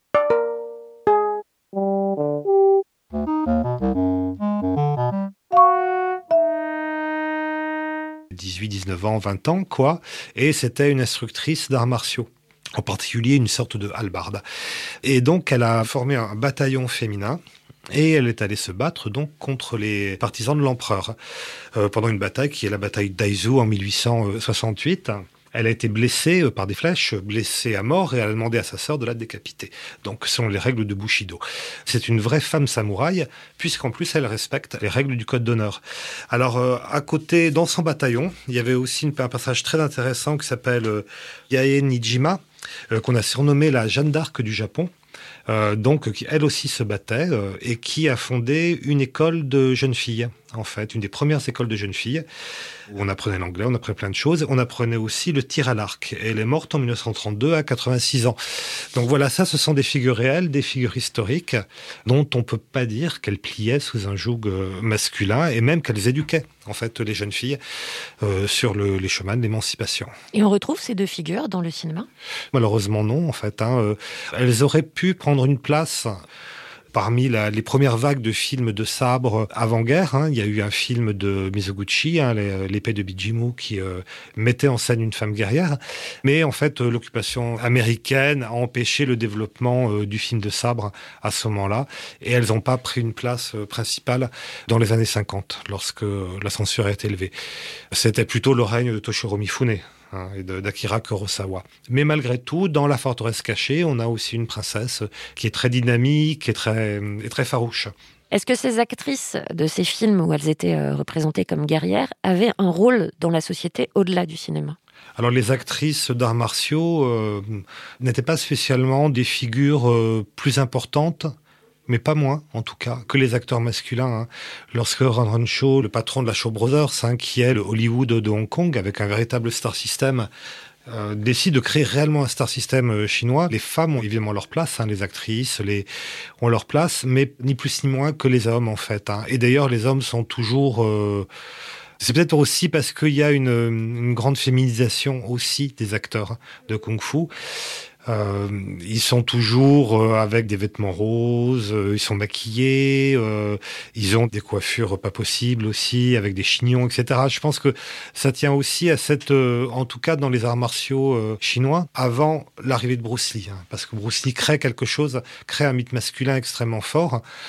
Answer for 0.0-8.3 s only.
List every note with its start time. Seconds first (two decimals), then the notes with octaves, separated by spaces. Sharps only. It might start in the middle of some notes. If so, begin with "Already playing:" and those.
0.15 D5
0.30 A#4
1.07 G#4
1.74 G3
2.17 D3
2.45 G4
3.12 D2
3.27 D#4
3.46 D#2
3.64 B2
3.81 C2
3.94 F#2
4.39 G#3
4.62 F#2
4.76 D3
4.97 B2
5.12 G3
5.52 F#4 F5 C#6
6.31 D#4 E5